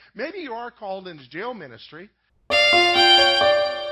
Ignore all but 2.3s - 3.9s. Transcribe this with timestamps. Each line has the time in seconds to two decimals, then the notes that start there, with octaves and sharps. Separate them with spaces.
2.50 D5 F5
2.73 F4
2.95 F4 G5
3.18 C#5
3.41 D5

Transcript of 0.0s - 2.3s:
Maybe you are called into jail ministry,